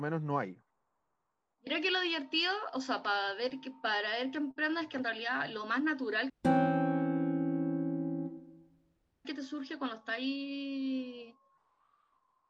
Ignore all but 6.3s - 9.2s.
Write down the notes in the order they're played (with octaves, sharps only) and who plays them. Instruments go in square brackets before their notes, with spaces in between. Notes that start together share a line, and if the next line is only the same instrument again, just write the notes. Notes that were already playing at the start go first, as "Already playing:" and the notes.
[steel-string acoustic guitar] E3 C4 C#4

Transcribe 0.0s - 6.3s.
menos no hay. Creo que lo divertido, o sea, para ver que para ver qué emprendas es que en realidad lo más natural